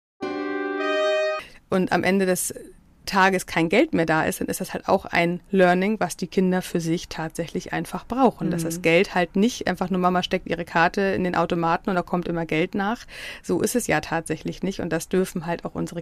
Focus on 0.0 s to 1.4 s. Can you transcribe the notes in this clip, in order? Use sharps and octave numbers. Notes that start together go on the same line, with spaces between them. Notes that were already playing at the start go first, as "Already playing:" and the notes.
D4 F#4 G4 C5
D#5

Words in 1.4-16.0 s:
und am Ende des Tages kein Geld mehr da ist, dann ist das halt auch ein Learning, was die Kinder für sich tatsächlich einfach brauchen. Dass das Geld halt nicht einfach nur Mama steckt ihre Karte in den Automaten und da kommt immer Geld nach. So ist es ja tatsächlich nicht und das dürfen halt auch unsere